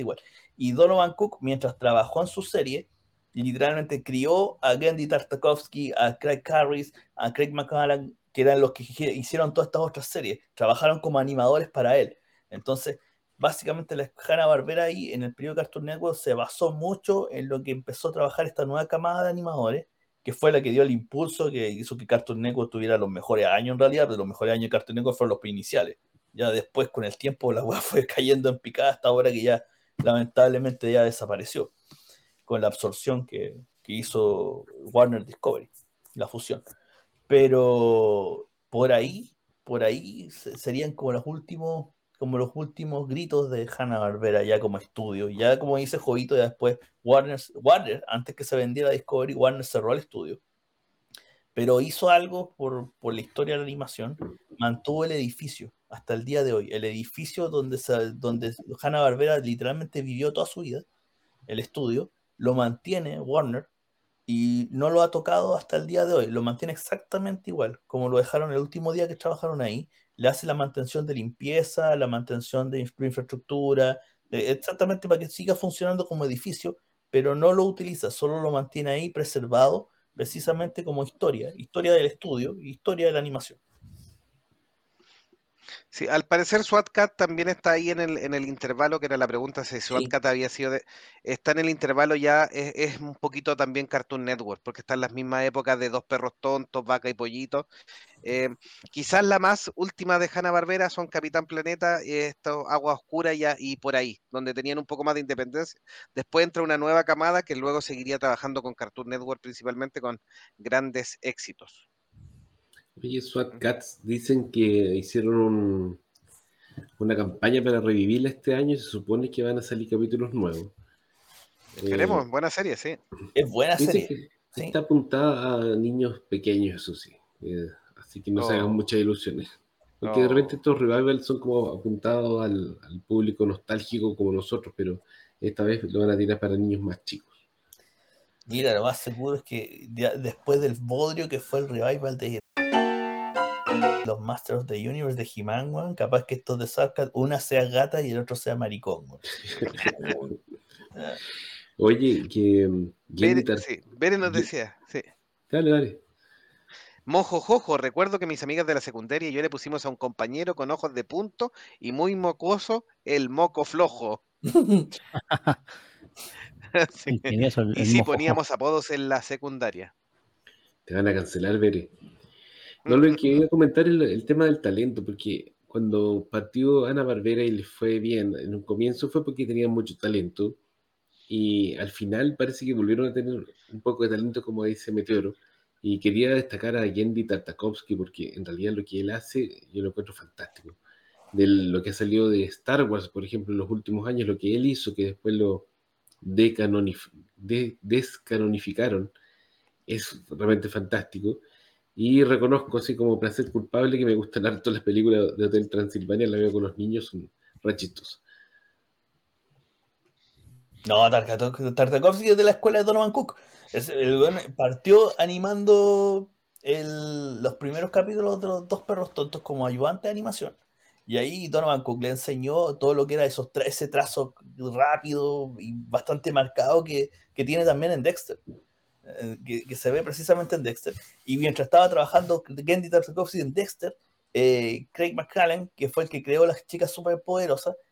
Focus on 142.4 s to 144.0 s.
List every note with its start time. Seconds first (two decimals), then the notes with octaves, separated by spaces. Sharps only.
142.57 C#4 A6 D7
142.72 A#3 F#4 E5 G5 A5 F#7
143.34 C5 F5 B5 F6
143.66 A#2 D4 A#4 B4 E6 E7
143.81 F#4 A#4 B4 F5 F#5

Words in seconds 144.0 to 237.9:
los Masters of the Universe de He-Man, capaz que estos de Sarkat, una sea gata y el otro sea maricón. Oye, que mm, Jenny Bere, Tar- sí, nos decía, sí. Dale, dale. Mojo Jojo, recuerdo que mis amigas de la secundaria y yo le pusimos a un compañero con ojos de punto y muy mocoso el moco flojo. Sí. Y sí, poníamos apodos en la secundaria. Te van a cancelar, Bere. No, lo que iba a comentar es el, el tema del talento, porque cuando partió Ana Barbera y le fue bien, en un comienzo fue porque tenían mucho talento, y al final parece que volvieron a tener un poco de talento, como dice Meteoro, y quería destacar a Yendi Tartakovsky, porque en realidad lo que él hace, yo lo encuentro fantástico. De lo que ha salido de Star Wars, por ejemplo, en los últimos años, lo que él hizo, que después lo descanonificaron, es realmente fantástico. Y reconozco así como placer culpable que me gustan harto las películas de Hotel Transilvania, la veo con los niños, son re. No, Tartakovsky es de la escuela de Donovan Cook. Partió animando el- los primeros capítulos de los dos perros tontos como ayudante de animación. Y ahí Donovan Cook le enseñó todo lo que era esos ese trazo rápido y bastante marcado que, que tiene también en Dexter. Eh, que, que se ve precisamente en Dexter. Y mientras estaba trabajando Gendy Tartakovsky en Dexter, eh, Craig McCallan, que fue el que creó las chicas superpoderosas,